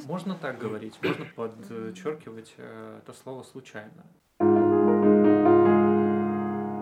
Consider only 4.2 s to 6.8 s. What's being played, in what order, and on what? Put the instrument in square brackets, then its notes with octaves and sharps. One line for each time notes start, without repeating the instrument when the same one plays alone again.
[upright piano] G#2 F4
F4
G#2
G#4
G#3
A#4
G#3 D#4
G#2 D#4
G#2 F4
G#3 G#4